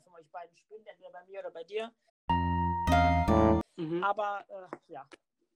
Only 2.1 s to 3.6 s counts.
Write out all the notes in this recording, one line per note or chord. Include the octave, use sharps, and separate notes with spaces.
F2 A#5
E2 C4 C#4 D#5 F5
E2 A2 G#3 D4 D5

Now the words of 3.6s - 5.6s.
Mhm. Aber äh, ja,